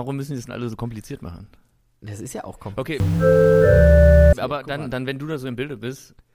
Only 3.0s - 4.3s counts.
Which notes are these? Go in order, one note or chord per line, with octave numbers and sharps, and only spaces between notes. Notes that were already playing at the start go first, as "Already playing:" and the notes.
Already playing: G2 E3
A4 C5
D2 C3 E3 B4 D5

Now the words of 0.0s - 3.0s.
Warum müssen die das denn alle so kompliziert machen? Das ist ja auch kompliziert.